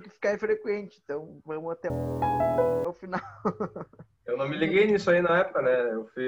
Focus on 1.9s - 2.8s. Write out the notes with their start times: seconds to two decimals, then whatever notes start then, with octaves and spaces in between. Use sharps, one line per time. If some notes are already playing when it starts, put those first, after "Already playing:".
Already playing: E1 E2
2.22 G#5
2.40 E5
2.58 B4